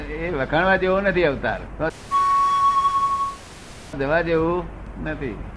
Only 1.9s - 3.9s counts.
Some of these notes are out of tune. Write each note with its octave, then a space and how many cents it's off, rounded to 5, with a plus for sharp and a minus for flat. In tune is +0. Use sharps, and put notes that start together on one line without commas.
C#6 +5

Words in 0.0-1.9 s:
એ વખાણવા જેવો નથી અવતાર.